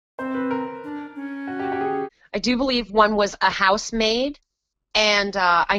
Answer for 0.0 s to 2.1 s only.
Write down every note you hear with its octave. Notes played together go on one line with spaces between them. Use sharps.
C4 C5
B4
A#4
D4
C#4
F#4
G4
F#4
G4
G#4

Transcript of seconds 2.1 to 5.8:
I do believe one was a housemaid, and uh, I